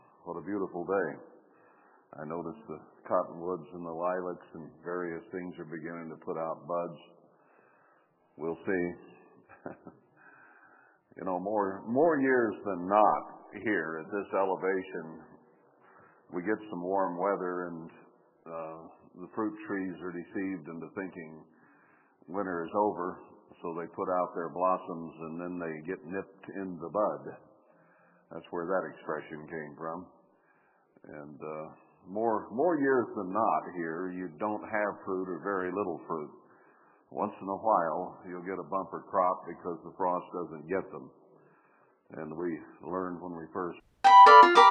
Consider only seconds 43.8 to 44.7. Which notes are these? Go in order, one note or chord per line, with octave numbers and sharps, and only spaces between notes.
G5 B5
A4 D5 F5 B5
F4
G4 A#4 B5 D6